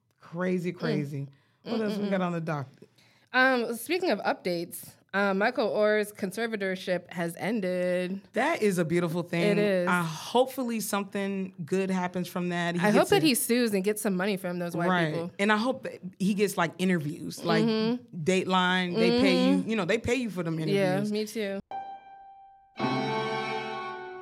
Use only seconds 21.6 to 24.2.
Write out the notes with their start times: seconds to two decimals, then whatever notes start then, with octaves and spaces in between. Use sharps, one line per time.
21.71 G5
22.79 C#2 C3 A3 F#4 A4 G5 C#6